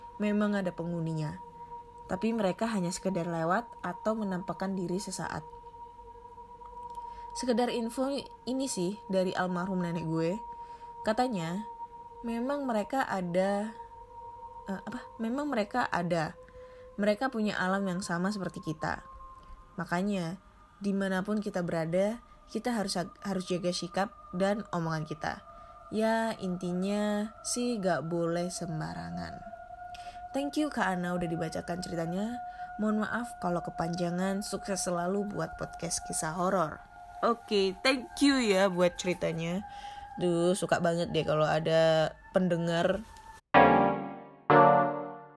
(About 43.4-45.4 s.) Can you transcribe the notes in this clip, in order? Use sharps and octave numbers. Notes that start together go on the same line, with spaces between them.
F2 D3 G3 A#3 C#4
D3 F#3 A#3 D4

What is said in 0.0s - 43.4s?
memang ada penghuninya. Tapi mereka hanya sekedar lewat atau menampakkan diri sesaat. Sekedar info ini sih dari almarhum nenek gue Katanya, memang mereka ada uh, apa? Memang mereka ada. Mereka punya alam yang sama seperti kita. Makanya, di mana pun kita berada, kita harus harus jaga sikap dan omongan kita. Ya intinya sih gak boleh sembarangan. Thank you Kak Ana udah dibacakan ceritanya. Mohon maaf kalau kepanjangan. Sukses selalu buat podcast kisah horor. Oke, okay, thank you ya buat ceritanya. Duh, suka banget deh kalau ada pendengar